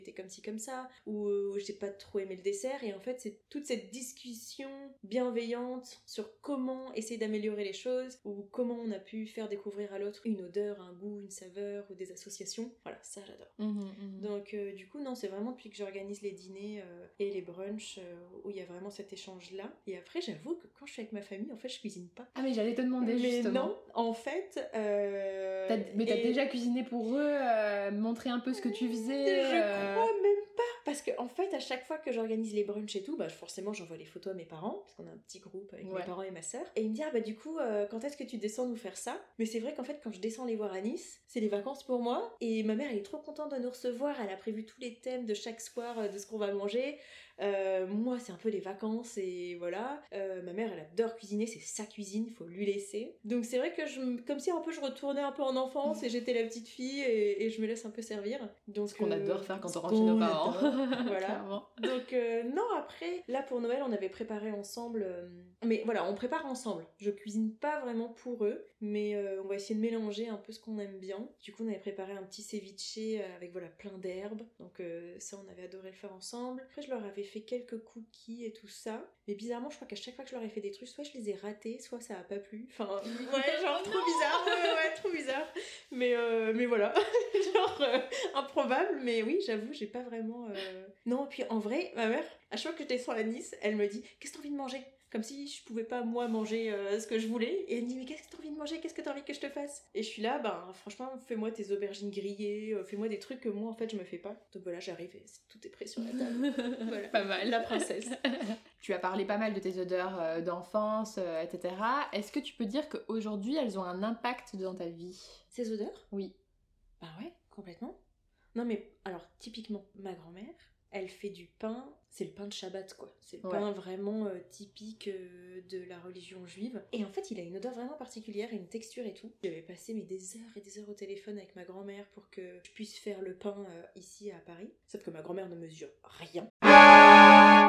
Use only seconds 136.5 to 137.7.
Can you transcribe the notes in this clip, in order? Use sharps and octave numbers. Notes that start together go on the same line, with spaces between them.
G#3 D4 C#5 G#5